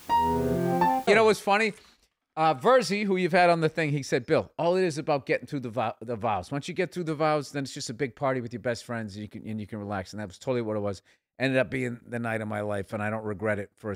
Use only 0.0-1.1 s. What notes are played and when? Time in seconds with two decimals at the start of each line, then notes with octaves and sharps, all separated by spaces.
0.09 E2 A#5
0.27 C3
0.46 F3
0.64 C4
0.81 C4 A5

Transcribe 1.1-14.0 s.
you know what's funny? Uh, Verzi, who you've had on the thing, he said, "Bill, all it is about getting through the vow- the vows. Once you get through the vows, then it's just a big party with your best friends, and you can and you can relax." And that was totally what it was. Ended up being the night of my life, and I don't regret it for a